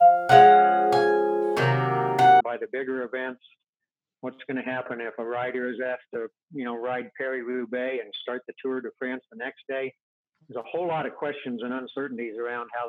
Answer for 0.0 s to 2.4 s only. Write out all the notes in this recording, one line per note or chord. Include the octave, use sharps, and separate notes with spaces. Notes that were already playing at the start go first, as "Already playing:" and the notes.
Already playing: F3 F5
F3 G#3 C#4 F#5
G#5
C3 D#3 F#3 A#3
F#5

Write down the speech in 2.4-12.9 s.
by the bigger events what's going to happen if a rider is asked to you know ride Paris-Roubaix and start the Tour de France the next day there's a whole lot of questions and uncertainties around how